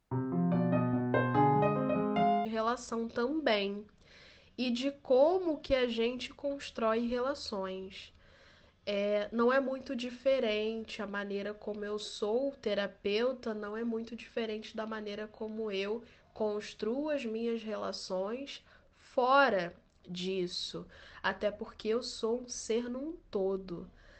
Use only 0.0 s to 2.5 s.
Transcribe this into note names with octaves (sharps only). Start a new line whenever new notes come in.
C3
F3
B2 D5
B2 D#5
B2
B2 C5
D3 G#4
G#3
D#5
C4
D#5
G#3
G#3 F5